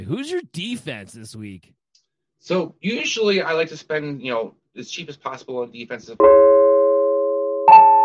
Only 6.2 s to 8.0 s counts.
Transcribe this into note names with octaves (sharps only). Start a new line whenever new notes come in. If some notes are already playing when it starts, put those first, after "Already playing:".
Already playing: E4 G#4 C#5 C6
A5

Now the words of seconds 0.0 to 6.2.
Who's your defense this week? So usually I like to spend, you know, as cheap as possible on defense if